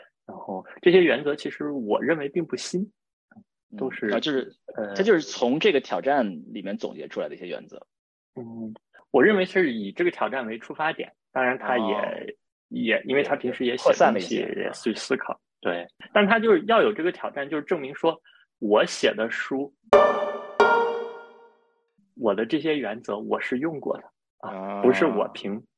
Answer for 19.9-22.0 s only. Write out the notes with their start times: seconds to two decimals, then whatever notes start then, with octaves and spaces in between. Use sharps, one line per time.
19.93 D5
20.60 A#4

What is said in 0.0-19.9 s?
然后这些原则其实我认为并不新，都是啊，就是呃，他就是从这个挑战里面总结出来的一些原则。嗯。我认为是以这个挑战为出发点，当然他也也，因为他平时也写东西，也去思考，对。但他就是要有这个挑战，就是证明说，我写的书，